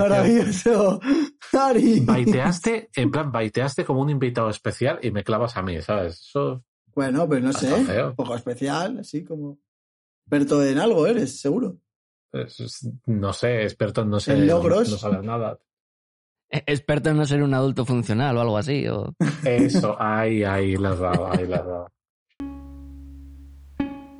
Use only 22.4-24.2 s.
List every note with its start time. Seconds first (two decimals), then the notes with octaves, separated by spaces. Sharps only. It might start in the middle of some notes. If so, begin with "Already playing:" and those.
Already playing: C#2 C#4
23.80 C#4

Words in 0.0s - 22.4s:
maravilloso Ari. Baiteaste, en plan, baiteaste como un invitado especial y me clavas a mí, ¿sabes? Eso, Bueno, pues no sé. Feo. Un poco especial, así como. Experto en algo eres, seguro. no sé, experto en no sé, En logros. no saber nada. Eh, Experto en no ser un adulto funcional o algo así. O... Eso, ahí, ahí la has dado, ahí la has dado.